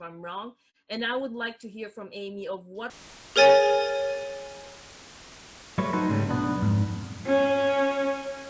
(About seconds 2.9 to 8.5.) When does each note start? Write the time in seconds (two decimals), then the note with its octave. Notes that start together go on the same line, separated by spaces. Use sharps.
3.36 G#4 A#4 C#5 G#5 A6
5.78 F#3 G3 A3 B4 C#5
5.93 D#4 F#4 A4 B4 C5
6.09 G#2 C#3 F#3 G3 A3
6.29 B1 B3 D4
6.61 F2 G#2
7.26 C#4